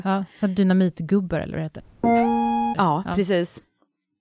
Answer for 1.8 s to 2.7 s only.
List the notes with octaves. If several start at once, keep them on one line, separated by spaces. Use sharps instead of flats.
A#3 F5
G#5